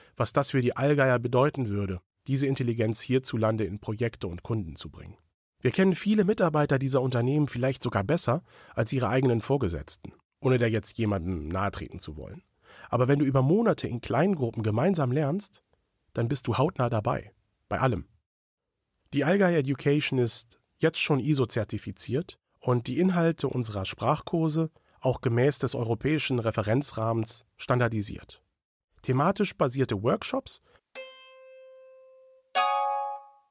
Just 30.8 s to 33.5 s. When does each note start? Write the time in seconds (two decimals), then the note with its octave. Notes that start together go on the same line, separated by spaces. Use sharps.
30.95 C5
32.55 C#5 F#5 G#5 D#6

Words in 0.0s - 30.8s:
was das für die Allgeier bedeuten würde, diese Intelligenz hierzulande in Projekte und Kunden zu bringen. Wir kennen viele Mitarbeiter dieser Unternehmen vielleicht sogar besser als ihre eigenen Vorgesetzten, ohne da jetzt jemandem nahetreten zu wollen. Aber wenn du über Monate in Kleingruppen gemeinsam lernst, dann bist du hautnah dabei, bei allem. Die Allgeier Education ist jetzt schon ISO-zertifiziert und die Inhalte unserer Sprachkurse auch gemäß des europäischen Referenzrahmens standardisiert. Thematisch basierte Workshops